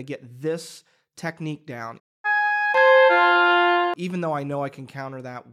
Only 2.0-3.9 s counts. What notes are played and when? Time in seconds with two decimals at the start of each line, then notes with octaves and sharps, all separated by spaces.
2.25 G#5
2.74 C5 A5 G#6
3.10 F4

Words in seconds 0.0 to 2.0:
get this technique down,